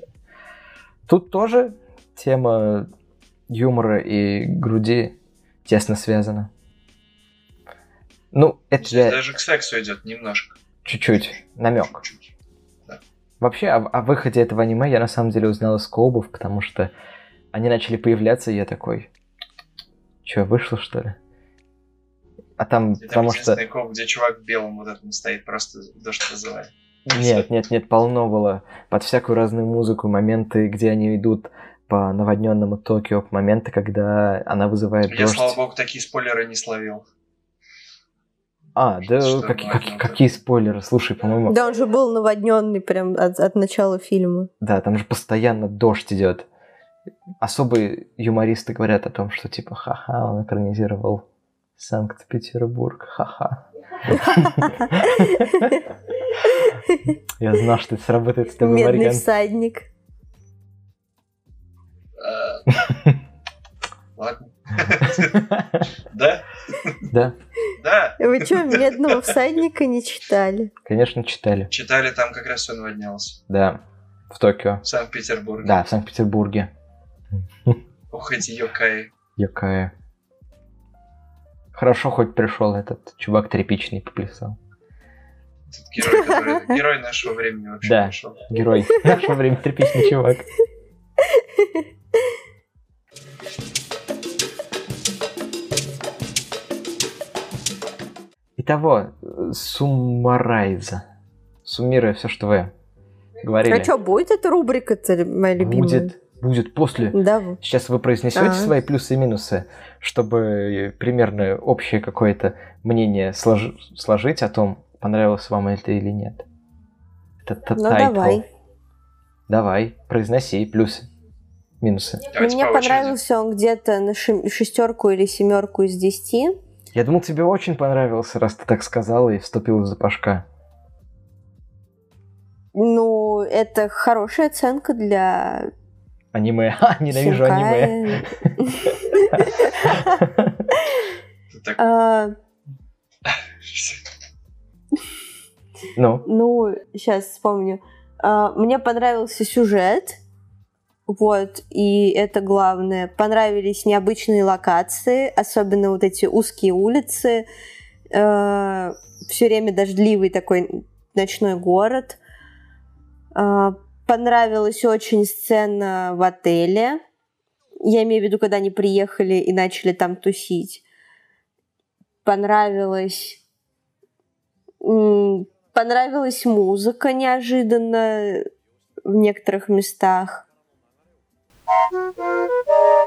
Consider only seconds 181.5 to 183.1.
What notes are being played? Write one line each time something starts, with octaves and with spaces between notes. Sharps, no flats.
E5 F#5 A#5 C6
F#4
F4 A#4 C5
B4
G#4 D5 D#5 A#5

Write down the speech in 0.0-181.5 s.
Тут тоже тема юмора и груди тесно связана. Ну, это... Здесь даже к сексу идет немножко. Чуть-чуть, намек. Чуть-чуть. Вообще, о, о выходе этого аниме я на самом деле узнал из Коубов, потому что они начали появляться, и я такой... Че, вышло, что ли? А там, и потому там что... Коп, где чувак в белом вот этом стоит, просто дождь вызывает. Нет, нет, нет, полно было. Под всякую разную музыку, моменты, где они идут по наводненному Токио, моменты, когда она вызывает Я, дождь. слава богу, такие спойлеры не словил. А, да, как, как, какие спойлеры? Слушай, по-моему... Да, он же был наводненный прям от, от начала фильма. Да, там же постоянно дождь идет. Особые юмористы говорят о том, что типа, ха-ха, он экранизировал Санкт-Петербург, ха-ха. Я знал, что это сработает с тобой, Медный всадник. Ладно. Да? Да. Да. Вы что, «Медного всадника» не читали? Конечно, читали. Читали, там как раз все наводнялось. Да, в Токио. В Санкт-Петербурге. Да, в Санкт-Петербурге. Ох, эти Йокаи. Йокаи. Хорошо, хоть пришел этот чувак тряпичный поплясал. Герой, который, герой нашего времени вообще да, пришел. герой нашего времени, тряпичный чувак. Итого, суммарайза. Суммируя все, что вы говорили. А что, будет эта рубрика-то, моя любимая? Будет, будет после. Да. Сейчас вы произнесете А-а. свои плюсы и минусы, чтобы примерно общее какое-то мнение слож... сложить о том, понравилось вам это или нет. Это ну, давай. Давай, произноси плюсы, минусы. Давайте Мне по понравился он где-то на шестерку или семерку из десяти. Я думал, тебе очень понравился, раз ты так сказала и вступил из запашка. Ну, это хорошая оценка для... Аниме. А, ненавижу аниме. А, ну? Ну, сейчас вспомню. А, мне понравился сюжет. Вот, и это главное. Понравились необычные локации, особенно вот эти узкие улицы, э, все время дождливый такой ночной город. Э, понравилась очень сцена в отеле. Я имею в виду, когда они приехали и начали там тусить. Понравилась понравилась музыка неожиданно в некоторых местах.